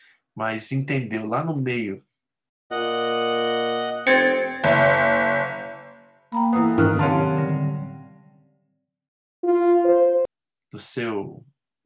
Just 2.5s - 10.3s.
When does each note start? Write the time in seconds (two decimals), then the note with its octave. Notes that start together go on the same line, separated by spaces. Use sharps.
2.71 A#2 D#5 F#5
4.07 F1 C4 G#6 A6 C#7
4.64 F#1
6.32 A#3 G5 A#5 B5
6.53 A2 E3 B3 D#6
6.78 G#2 D#3 E3 F6 F#6
6.99 C3 D#3 F#3 C4 C#4 F5 A5
7.37 D3 G3
9.44 F4
9.85 C5